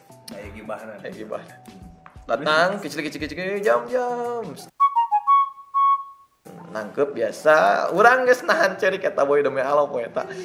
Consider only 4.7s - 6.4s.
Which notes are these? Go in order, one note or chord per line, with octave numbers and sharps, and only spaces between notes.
C#6
A#5
G#5
C#6
C#6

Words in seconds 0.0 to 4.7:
Kayak gimana? kayak gimana datang kecil kecil kecil jam jam